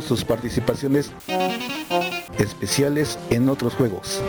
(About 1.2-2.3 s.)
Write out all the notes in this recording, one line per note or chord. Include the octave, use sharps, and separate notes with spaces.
F#3 D#4
C#4
A#3
B3
C#4
D#4
F3 D#4
F#4
F4